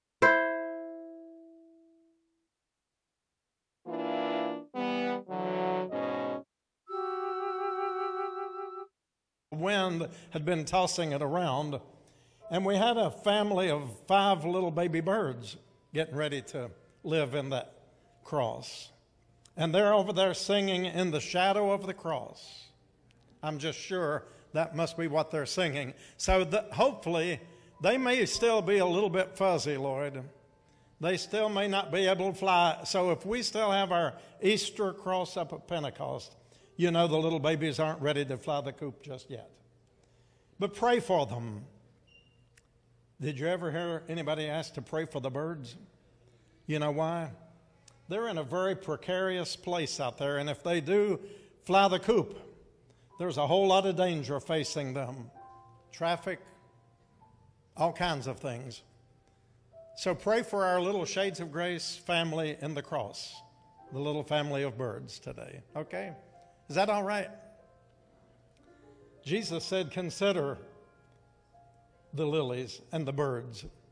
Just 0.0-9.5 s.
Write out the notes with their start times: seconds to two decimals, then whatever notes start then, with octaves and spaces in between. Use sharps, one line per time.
0.22 E4 C5
3.87 E3 A#3 D4 E4 F4
4.75 E3 G3 B3
5.29 D3 E3 F#3
5.90 E2 G#2 B2 C#4 D#5
6.88 F#4 G4 E6